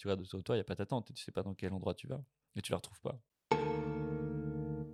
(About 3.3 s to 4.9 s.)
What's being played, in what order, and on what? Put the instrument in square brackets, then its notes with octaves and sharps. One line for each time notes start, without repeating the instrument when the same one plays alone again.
[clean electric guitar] D2 D#3 A#3 A4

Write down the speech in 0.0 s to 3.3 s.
tu regardes autour de toi, il n'y a pas ta tante, et tu sais pas dans quel endroit tu vas et tu la retrouves pas.